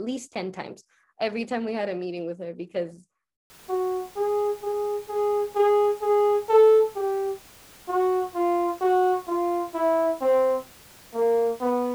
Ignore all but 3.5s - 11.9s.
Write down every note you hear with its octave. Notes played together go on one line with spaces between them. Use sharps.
F#4
G#4
G#4
G#4
G#4
G#4
A4
G4
F#4
F4
F#4
F4
E4
C4
A#3
B3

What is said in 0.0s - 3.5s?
least 10 times every time we had a meeting with her because